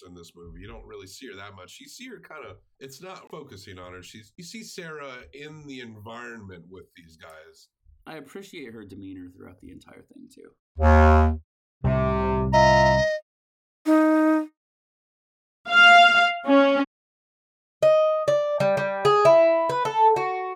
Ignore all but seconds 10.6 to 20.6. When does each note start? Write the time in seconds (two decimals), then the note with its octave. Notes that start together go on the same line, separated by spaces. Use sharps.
10.79 D#2
11.84 C2 A2 C3
12.53 F4 D#5 E5 A#5
13.86 D#4
15.70 F5
16.47 C#4
17.82 D#5
18.28 D5
18.60 G3
18.77 G3
19.05 G#4
19.25 E4
19.70 B4
19.85 A4
20.16 F#4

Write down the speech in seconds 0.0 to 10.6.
in this movie. You don't really see her that much. You see her kind of, it's not focusing on her. She's, you see Sarah in the environment with these guys. I appreciate her demeanor throughout the entire thing too.